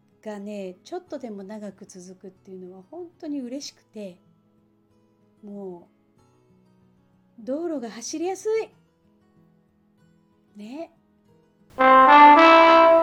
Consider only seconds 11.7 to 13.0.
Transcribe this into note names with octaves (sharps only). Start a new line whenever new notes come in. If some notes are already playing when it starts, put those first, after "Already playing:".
C4
D4
E4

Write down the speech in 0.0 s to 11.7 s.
がねちょっとでも長く続くっていうのは本当に嬉しくてもう道路が走りやすい。ね。